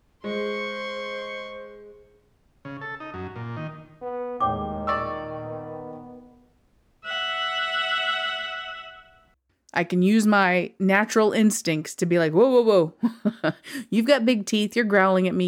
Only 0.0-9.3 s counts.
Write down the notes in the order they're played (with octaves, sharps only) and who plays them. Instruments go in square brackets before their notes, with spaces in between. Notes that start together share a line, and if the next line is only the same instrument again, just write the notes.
[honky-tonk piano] G#3 [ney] C5 [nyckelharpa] C6 C#6
[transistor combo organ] C#3
A4
D#4
F#2
A#2
D#3
[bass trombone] B3
[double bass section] D#2 A2 G#3 [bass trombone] D#3 [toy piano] C#5 G5 D6
[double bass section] A#2 [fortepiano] D5 C#6 E6
[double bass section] B3
[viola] E5 F#5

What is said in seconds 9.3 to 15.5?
I can use my natural instincts to be like, whoa, whoa, whoa. You've got big teeth. You're growling at me.